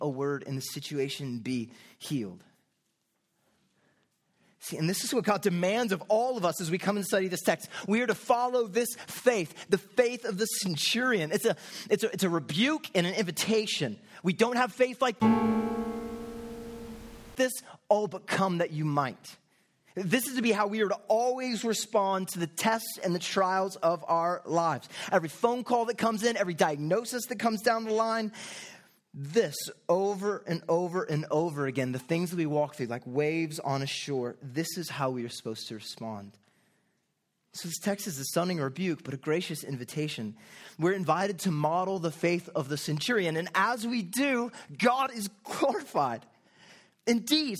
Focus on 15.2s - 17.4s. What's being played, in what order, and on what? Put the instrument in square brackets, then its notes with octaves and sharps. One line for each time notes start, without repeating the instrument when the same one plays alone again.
[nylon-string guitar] A3 A#3 D4 G4 G#4